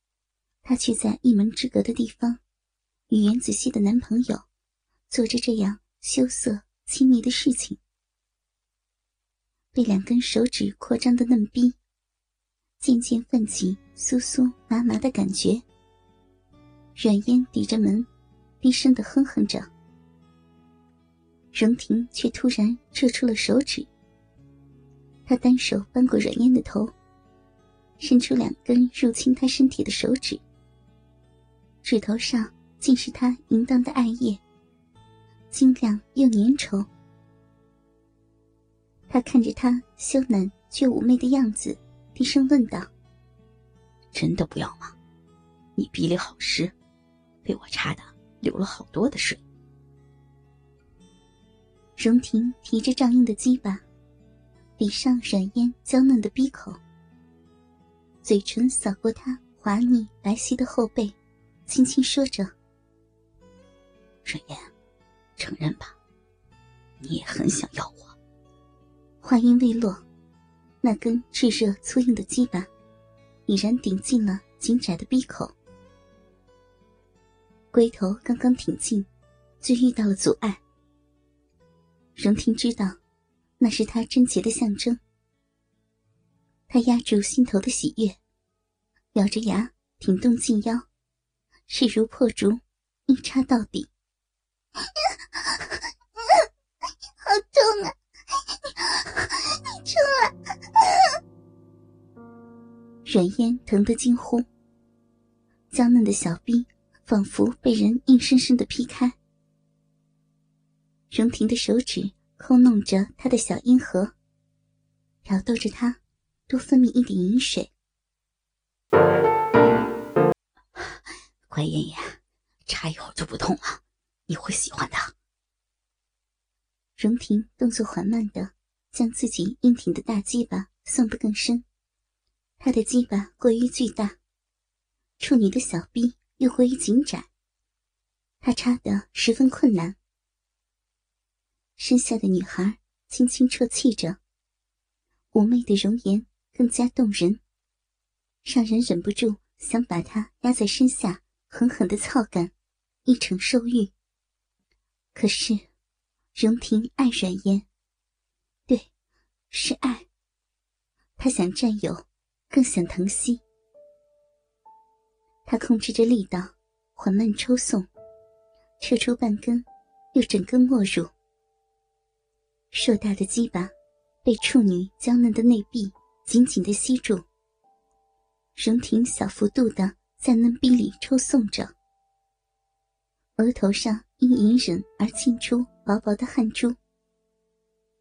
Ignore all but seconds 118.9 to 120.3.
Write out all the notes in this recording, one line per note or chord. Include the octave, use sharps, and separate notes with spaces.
G1 G2 D3 F3 A#4
A#4
A4
C2 A#2 A3 D4 A#4
D3 F3 A#3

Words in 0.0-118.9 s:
他却在一门之隔的地方，与袁子熙的男朋友做着这样羞涩亲密的事情。被两根手指扩张的嫩逼，渐渐泛起酥酥麻麻的感觉。软烟抵着门，低声的哼哼着。荣婷却突然撤出了手指。他单手扳过软烟的头，伸出两根入侵他身体的手指，指头上尽是他淫荡的艾叶，晶亮又粘稠。他看着他羞赧却妩媚的样子，低声问道：“真的不要吗？你鼻里好湿，被我插的流了好多的水。”荣婷提着胀硬的鸡巴，抵上软烟娇嫩的鼻口，嘴唇扫过他滑腻白皙的后背，轻轻说着：“软烟，承认吧，你也很想要我。”话音未落，那根炙热粗硬的鸡巴已然顶进了紧窄的鼻口，龟头刚刚挺进，就遇到了阻碍。荣婷知道，那是他贞洁的象征。他压住心头的喜悦，咬着牙挺动近腰，势如破竹，一插到底。好痛啊！你出来！软烟疼得惊呼，娇嫩的小臂仿佛被人硬生生的劈开。荣婷的手指抠弄着他的小阴核，挑逗着他，多分泌一点饮水。